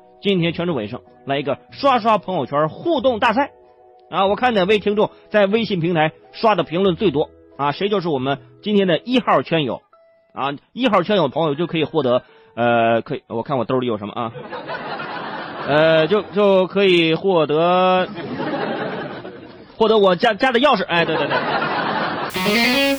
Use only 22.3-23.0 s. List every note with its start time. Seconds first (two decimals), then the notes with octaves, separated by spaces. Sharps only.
22.36 F#3
22.45 G#3
22.55 A#3
22.64 B3
22.73 C#4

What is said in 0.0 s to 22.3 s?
今天全州尾声来一个刷刷朋友圈互动大赛。啊，我看哪位听众在微信平台刷的评论最多啊，谁就是我们今天的一号圈友。啊，一号圈友朋友就可以获得呃，可以我看我兜里有什么啊。呃，就就可以获得获得我家家的钥匙，哎，对对对，